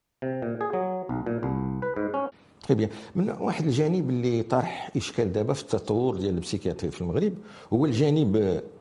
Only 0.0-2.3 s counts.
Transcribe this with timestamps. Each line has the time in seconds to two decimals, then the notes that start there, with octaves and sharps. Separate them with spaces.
0.22 C3
0.42 A#2
0.61 G#4
0.73 F#3
1.09 B1
1.26 A#2
1.43 C2
1.82 B4
1.96 G#2
2.14 C#4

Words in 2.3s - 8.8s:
بيان. من واحد الجانب اللي طرح إشكال دابا في التطور ديال البسيكياتري في المغرب هو الجانب آه،